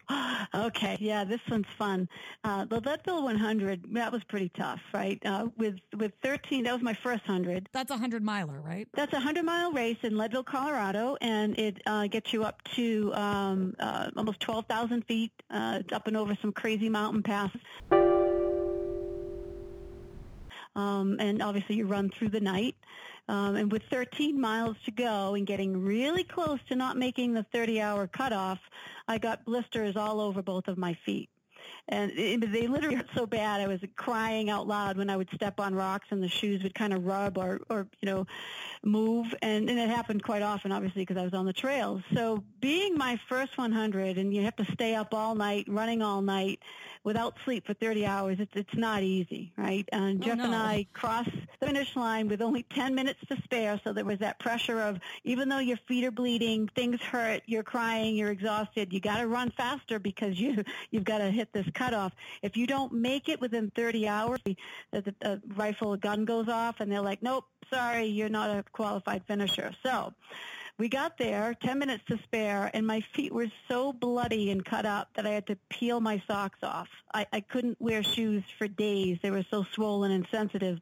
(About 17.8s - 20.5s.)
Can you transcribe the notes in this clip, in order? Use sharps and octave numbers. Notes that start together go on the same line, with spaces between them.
F4 G4 D5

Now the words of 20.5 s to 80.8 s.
Um, and obviously you run through the night. Um, and with 13 miles to go and getting really close to not making the 30-hour cutoff, I got blisters all over both of my feet and it, they literally hurt so bad. I was crying out loud when I would step on rocks and the shoes would kind of rub or, or you know, move. And, and it happened quite often, obviously, because I was on the trails. So being my first 100 and you have to stay up all night, running all night without sleep for 30 hours, it's, it's not easy, right? And oh, Jeff no. and I crossed the finish line with only 10 minutes to spare. So there was that pressure of even though your feet are bleeding, things hurt, you're crying, you're exhausted, you got to run faster because you, you've got to hit this cutoff. If you don't make it within 30 hours, the, the, the rifle gun goes off, and they're like, nope, sorry, you're not a qualified finisher. So we got there, 10 minutes to spare, and my feet were so bloody and cut up that I had to peel my socks off. I, I couldn't wear shoes for days. They were so swollen and sensitive.